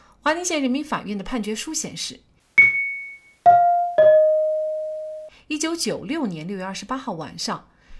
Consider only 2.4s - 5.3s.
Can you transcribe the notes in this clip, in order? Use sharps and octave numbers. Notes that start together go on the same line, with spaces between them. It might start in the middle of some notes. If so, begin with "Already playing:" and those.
C#7
F5
D#5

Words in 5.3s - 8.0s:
一九九六年六月二十八号晚上。